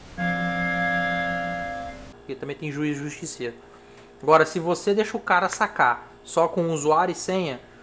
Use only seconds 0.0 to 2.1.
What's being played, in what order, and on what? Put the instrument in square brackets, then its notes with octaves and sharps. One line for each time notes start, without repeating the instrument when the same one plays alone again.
[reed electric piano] F3 [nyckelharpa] C4 D4 [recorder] F5 [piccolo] G#6